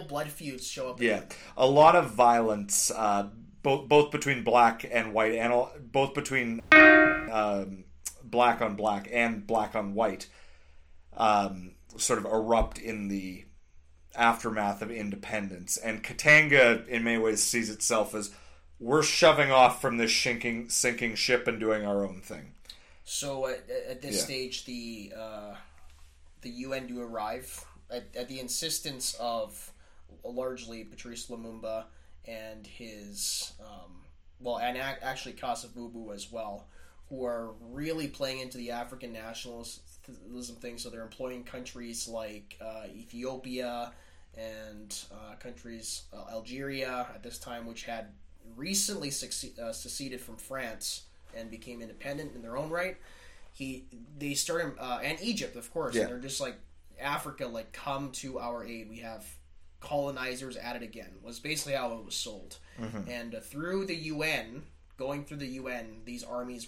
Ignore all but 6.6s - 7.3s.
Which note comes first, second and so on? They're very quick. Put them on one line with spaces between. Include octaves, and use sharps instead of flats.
D#4 F#4 F4